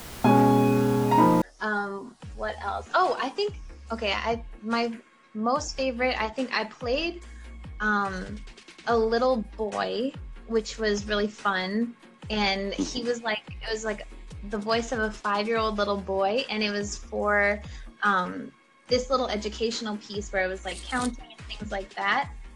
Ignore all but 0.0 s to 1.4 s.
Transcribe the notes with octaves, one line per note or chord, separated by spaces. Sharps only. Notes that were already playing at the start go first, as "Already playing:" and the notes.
B2 G#3 C#4 G#5
A#5
F3 A#3 D#4 B5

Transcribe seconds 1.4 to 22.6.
Um, what else? Oh, I think okay. I my most favorite. I think I played um, a little boy, which was really fun, and he was like it was like the voice of a five year old little boy, and it was for um, this little educational piece where it was like counting and things like that